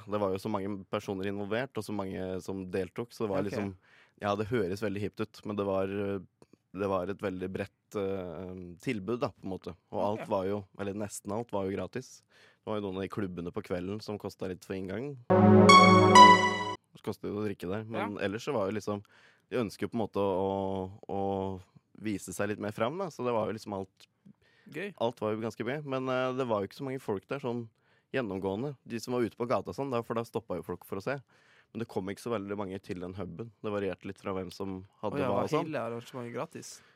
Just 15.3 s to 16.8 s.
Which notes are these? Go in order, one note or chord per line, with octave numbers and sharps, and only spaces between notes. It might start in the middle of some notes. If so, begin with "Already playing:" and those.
Already playing: G#2 F#3
C#6
B5